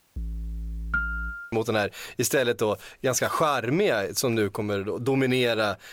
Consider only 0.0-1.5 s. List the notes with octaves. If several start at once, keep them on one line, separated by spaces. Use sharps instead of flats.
A1
F6